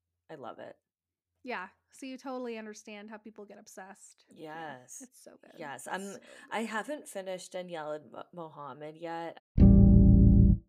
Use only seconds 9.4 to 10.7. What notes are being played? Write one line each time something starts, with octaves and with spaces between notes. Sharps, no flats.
D#1 A1 G3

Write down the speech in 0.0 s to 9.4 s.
I love it. Yeah. So you totally understand how people get obsessed. Yes. Yeah, it's so good. Yes. I'm so I haven't finished Danielle and Mohammed yet.